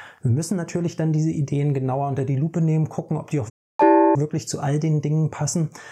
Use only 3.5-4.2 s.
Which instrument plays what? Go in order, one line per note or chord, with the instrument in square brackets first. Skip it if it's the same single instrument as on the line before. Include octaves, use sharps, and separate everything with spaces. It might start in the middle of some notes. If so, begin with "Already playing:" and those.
[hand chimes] E4 G4 D5 A5